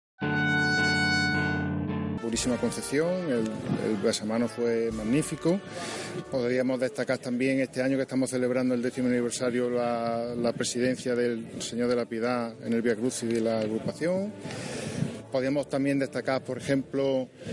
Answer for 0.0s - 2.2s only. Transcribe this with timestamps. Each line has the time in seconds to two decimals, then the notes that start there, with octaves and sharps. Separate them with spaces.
0.22 F#2 D3 A3 F#5
0.77 F#2 D3 A3
1.33 F#2 D3 A3
1.88 F#2 D3 A3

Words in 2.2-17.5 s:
Purísima Concepción. El, el besamano fue magnífico. Podríamos destacar también este año que estamos celebrando el décimo aniversario la, la presidencia del Señor de la Piedad en el Via Cruz y de la agrupación. Podríamos también destacar, por ejemplo,